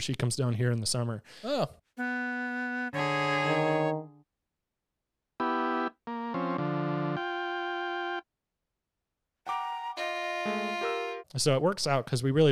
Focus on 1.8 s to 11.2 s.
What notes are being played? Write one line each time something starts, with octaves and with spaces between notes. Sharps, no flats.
B3
D3 G#4 C#5
D#3
B3 E4 G4
A#3
F3 C4 C#4
D3 F3
F4 G5
F#5 G5 A#5 D6
F4 D#5
G#3 A3
G4 A#4 E6